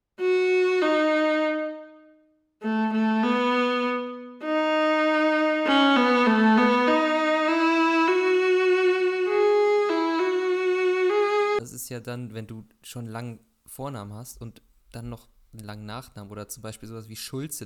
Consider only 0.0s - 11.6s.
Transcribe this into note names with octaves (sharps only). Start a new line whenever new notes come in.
F#4
D#4
A3
A3
B3
D#4
C#4
B3
A3
B3
D#4
E4
F#4
G#4
E4
F#4
G#4